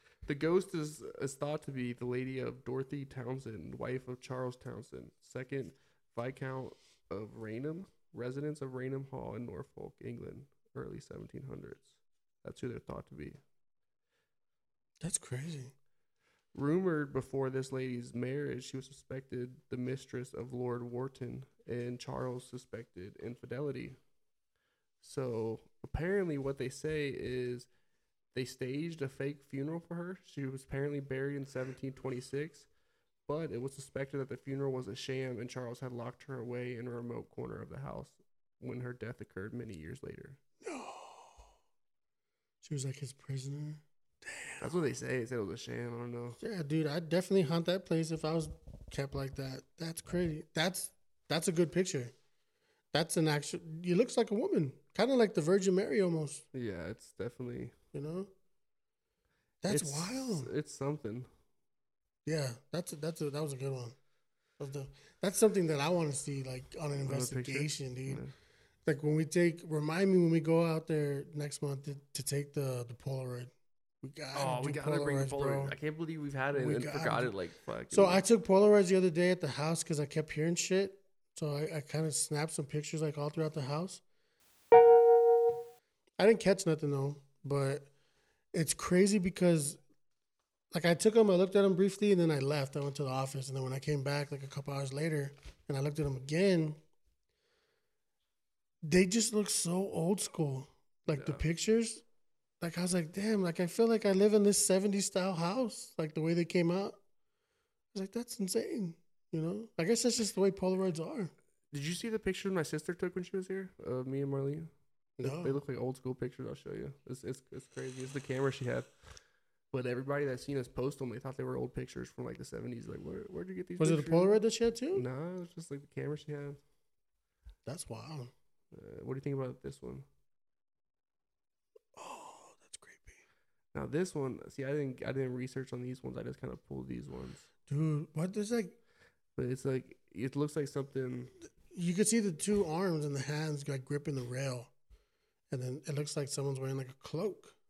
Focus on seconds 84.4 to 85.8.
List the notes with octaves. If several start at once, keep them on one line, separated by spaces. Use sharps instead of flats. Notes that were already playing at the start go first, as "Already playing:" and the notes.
A#4 F#5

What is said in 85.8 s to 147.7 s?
I didn't catch nothing though, but it's crazy because like I took them, I looked at them briefly, and then I left. I went to the office, and then when I came back like a couple hours later, and I looked at them again, they just look so old school. Like the pictures, like I was like, damn, like I feel like I live in this '70s style house. Like the way they came out, I was like, that's insane. You know, I guess that's just the way Polaroids are. Did you see the picture my sister took when she was here of me and Marlene? No. They look like old school pictures. I'll show you. It's, it's, it's crazy. It's the camera she had. But everybody that's seen us post them, they thought they were old pictures from like the 70s. Like, where, where'd you get these Was it a? Polaroid that she had too? No, it was just like the camera she had. That's wild. Uh, what do you think about this one? Oh, that's creepy, Now this one, see, I didn't, I didn't research on these ones. I just kind of pulled these ones. dude. what is like? But it's like it looks like something. You could see the two arms and the hands like gripping the rail, and then it looks like someone's wearing like a cloak.